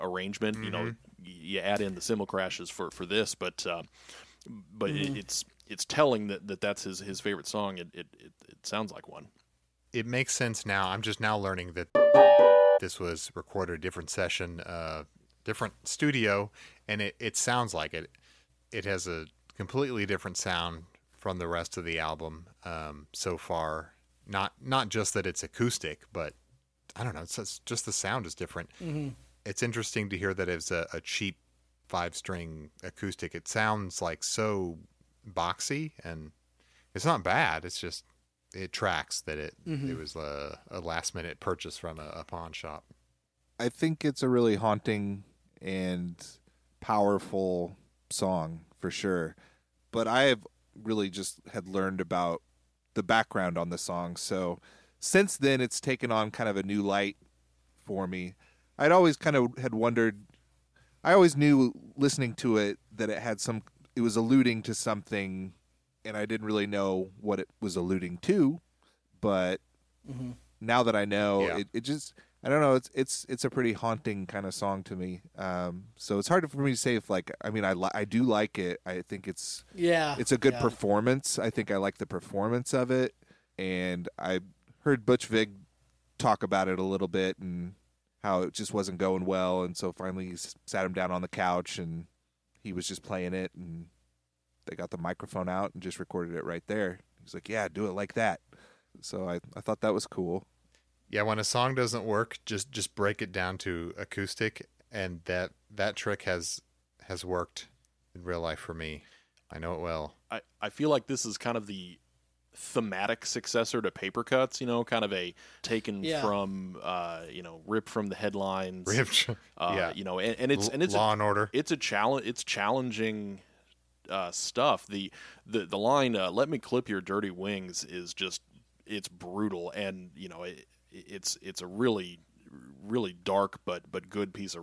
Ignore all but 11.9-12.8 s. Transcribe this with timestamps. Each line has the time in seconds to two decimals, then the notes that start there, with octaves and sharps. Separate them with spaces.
11.95 D5
12.14 D5 G5 G#5 A#5
12.39 B4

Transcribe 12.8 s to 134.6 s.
this was recorded a different session, uh, different studio, and it, it sounds like it. It has a completely different sound from the rest of the album um, so far. Not not just that it's acoustic, but I don't know. It's just, just the sound is different. It's interesting to hear that it's a, a cheap five string acoustic. It sounds like so boxy, and it's not bad. It's just it tracks that it it was a, a last minute purchase from a, a pawn shop. I think it's a really haunting and powerful song for sure. But I have really just had learned about the background on the song. So since then, it's taken on kind of a new light for me. I'd always kind of had wondered. I always knew listening to it that it had some. It was alluding to something, and I didn't really know what it was alluding to. But mm-hmm. now that I know, Yeah. it, it just I don't know. It's it's it's a pretty haunting kind of song to me. Um, so it's hard for me to say if like I mean I li- I do like it. I think it's Yeah, it's a good yeah. performance. I think I like the performance of it, and I heard Butch Vig talk about it a little bit and how it just wasn't going well, and so finally he s- sat him down on the couch and he was just playing it, and they got the microphone out and just recorded it right there. He's like, "Yeah, do it like that." So I I thought that was cool. Yeah, when a song doesn't work, just just break it down to acoustic, and that that trick has has worked in real life for me. I know it well. I, I feel like this is kind of the thematic successor to paper cuts you know kind of a taken Yeah. from uh you know ripped from the headlines Ripped. uh, yeah, you know and, and it's L- and it's Law a, and Order. it's a challenge it's challenging uh stuff the the the line uh, let me clip your dirty wings is just it's brutal and you know it, it's it's a really really dark but but good piece of